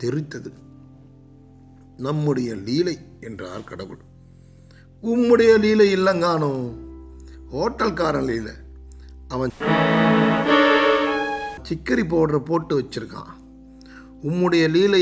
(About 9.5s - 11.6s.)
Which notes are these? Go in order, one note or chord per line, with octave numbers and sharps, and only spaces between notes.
D#3 E3 A3 C#4
D4 D#4 A4 A#4 C#5 D5
G#5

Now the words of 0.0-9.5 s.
தெரித்தது. நம்முடைய லீலை என்றார் கடவுள். உம்முடைய லீலை இல்லைங்கானோ? ஹோட்டல்காரன் லீலை. அவன்